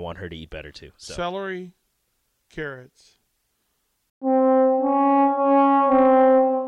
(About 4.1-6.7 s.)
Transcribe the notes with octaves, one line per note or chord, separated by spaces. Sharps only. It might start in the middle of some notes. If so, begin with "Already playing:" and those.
C4
C#4
C#4
C4